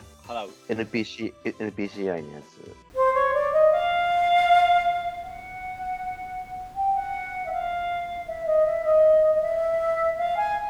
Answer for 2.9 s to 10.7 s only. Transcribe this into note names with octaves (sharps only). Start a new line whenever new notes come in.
C5
C#5
D5
D#5
F5
F#5
G5
F#5
E5
F5
E5
D#5
E5
D#5
D#5
E5
F5
G#5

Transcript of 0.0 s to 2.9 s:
払う。NPC、NPCI のやつ、